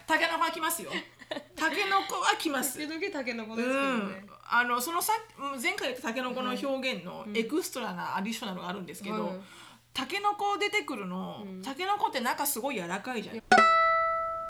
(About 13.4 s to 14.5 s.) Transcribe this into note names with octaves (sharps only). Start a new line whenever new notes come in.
F#5
E5